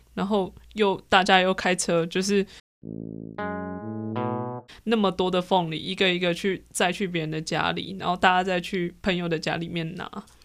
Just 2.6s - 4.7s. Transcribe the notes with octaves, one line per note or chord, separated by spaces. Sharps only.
A1
F#2 G#3
A2
B2